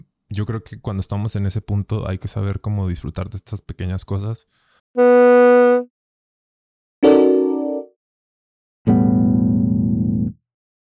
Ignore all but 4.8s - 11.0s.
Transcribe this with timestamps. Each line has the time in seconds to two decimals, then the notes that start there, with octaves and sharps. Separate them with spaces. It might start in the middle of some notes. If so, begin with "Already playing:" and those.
4.98 B3
7.03 C#4 D#4 F#4 A4 A#4 D5
8.87 E1 A2 G3 B3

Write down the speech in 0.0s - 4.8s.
yo creo que cuando estamos en ese punto hay que saber cómo disfrutar de estas pequeñas cosas.